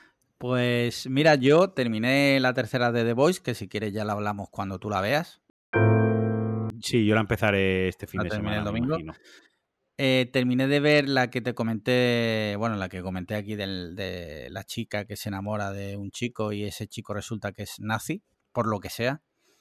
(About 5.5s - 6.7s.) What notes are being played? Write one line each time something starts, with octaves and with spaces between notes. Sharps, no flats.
A2 C4 F4 A#4 G6 D7